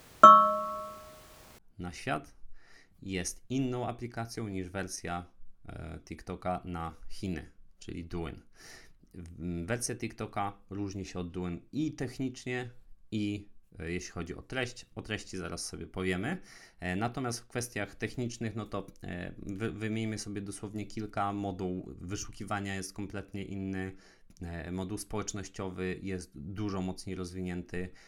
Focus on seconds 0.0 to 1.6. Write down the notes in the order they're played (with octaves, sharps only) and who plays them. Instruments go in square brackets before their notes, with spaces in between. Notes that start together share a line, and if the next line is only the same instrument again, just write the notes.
[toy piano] D#5 C#6 E6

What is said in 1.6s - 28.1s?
na świat jest inną aplikacją niż wersja e, TikToka na Chiny, czyli Douyin. Wersja TikToka różni się od Duin i technicznie, i e, jeśli chodzi o treść. O treści zaraz sobie powiemy. E, natomiast w kwestiach technicznych, no to wymieńmy sobie dosłownie kilka. Moduł wyszukiwania jest kompletnie inny. E, moduł społecznościowy jest dużo mocniej rozwinięty.